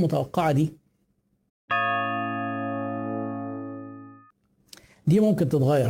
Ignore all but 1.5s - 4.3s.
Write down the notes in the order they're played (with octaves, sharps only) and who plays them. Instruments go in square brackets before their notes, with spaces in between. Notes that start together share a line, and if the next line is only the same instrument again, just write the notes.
[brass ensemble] A2 C#4 [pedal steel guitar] C#5 [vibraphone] F5 [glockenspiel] D#6 A6 D#7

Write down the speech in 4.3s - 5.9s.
دي ممكن تتغير.